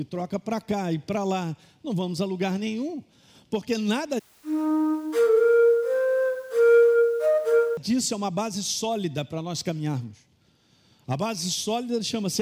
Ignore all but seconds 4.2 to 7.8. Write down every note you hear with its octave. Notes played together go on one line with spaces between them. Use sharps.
D#4
A#4
A4
A#4
C5
A#4
D#5
A#4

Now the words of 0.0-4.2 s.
e troca para cá e para lá. Não vamos a lugar nenhum, porque nada